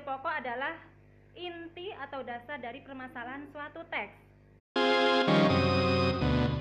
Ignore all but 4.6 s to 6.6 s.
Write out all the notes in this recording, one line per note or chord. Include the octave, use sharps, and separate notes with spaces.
C4 F4 G#4
D#3 F3 G3 C#4
F#2 C3 D#6
D2 B2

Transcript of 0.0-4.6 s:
pokok adalah inti atau dasar dari permasalahan suatu teks.